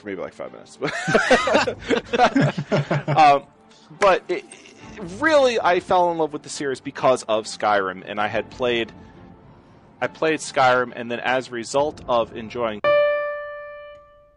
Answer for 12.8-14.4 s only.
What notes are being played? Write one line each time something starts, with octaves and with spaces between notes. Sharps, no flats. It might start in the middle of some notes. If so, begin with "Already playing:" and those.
D5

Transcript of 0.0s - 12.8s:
for maybe like five minutes. um, but it, really, I fell in love with the series because of Skyrim, and I had played. I played Skyrim, and then as a result of enjoying